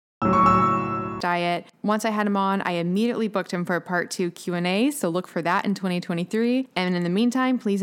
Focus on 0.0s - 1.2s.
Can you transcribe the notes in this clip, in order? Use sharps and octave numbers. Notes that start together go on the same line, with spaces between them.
A2 F#3 E6
C#6
E6